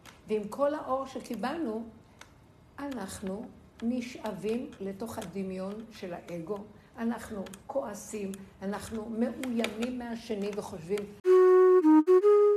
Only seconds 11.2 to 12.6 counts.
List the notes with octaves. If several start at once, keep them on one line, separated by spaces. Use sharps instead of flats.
F#4
D#4
F#4
G#4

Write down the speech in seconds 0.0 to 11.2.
ועם כל האור שקיבלנו, אנחנו נשאבים לתוך הדמיון של האגו. אנחנו כועסים, אנחנו מאוימים מהשני וחושבים